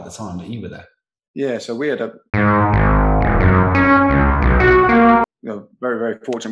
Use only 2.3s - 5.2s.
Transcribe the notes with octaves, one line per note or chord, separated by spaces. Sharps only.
G#2
G#1
E1
F#2
C#4
C#2
B1
F#4
A#3